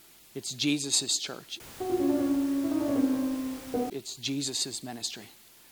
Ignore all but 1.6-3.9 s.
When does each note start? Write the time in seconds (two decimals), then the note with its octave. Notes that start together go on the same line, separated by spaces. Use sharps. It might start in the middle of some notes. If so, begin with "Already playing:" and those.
1.80 F#4
1.90 F4
2.00 C#4
2.09 D4
2.19 C#4
2.63 E4
2.71 D#4
2.80 D4
2.88 C#4
2.96 C4
3.74 B3